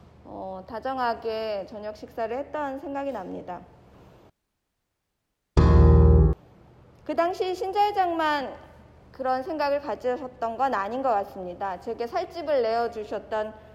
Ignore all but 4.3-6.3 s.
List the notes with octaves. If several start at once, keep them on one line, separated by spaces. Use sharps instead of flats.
A#1 D#2